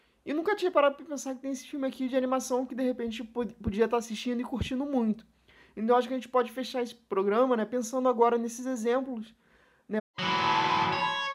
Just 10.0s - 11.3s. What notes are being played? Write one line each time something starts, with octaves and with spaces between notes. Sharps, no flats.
E3 F#3 A5 B5 C6
C#5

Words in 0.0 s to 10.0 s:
e nunca tinha parado para pensar que tem esse filme aqui de animação que de repente podia estar tá assistindo e curtindo muito. Então acho que a gente pode fechar esse programa, né, pensando agora nesses exemplos, né,